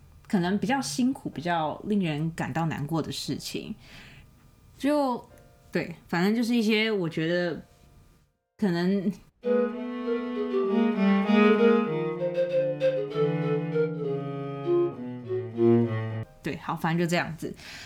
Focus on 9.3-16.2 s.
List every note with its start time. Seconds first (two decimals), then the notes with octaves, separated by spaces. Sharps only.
9.43 G#3 A#3 B4
9.74 A3 B3
10.05 A#4
10.35 G#4
10.51 G4
10.66 G#3 A#3
10.97 G3 A3
11.27 G#3 A#3 G#4
11.43 A4
11.58 G#3 A#3 A#4
11.89 D#3 F3
12.19 D#3 C5
12.35 C5
12.50 D3 C5
12.80 C5
12.96 G#4
13.10 D3 E3 A4
13.42 A4
13.72 A#4
13.94 A4
14.03 C#3 G#4
14.64 F4
14.95 B2
15.25 A2 F#4
15.56 A#2 F4
15.86 A2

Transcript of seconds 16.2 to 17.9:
对，好，反正就这样子。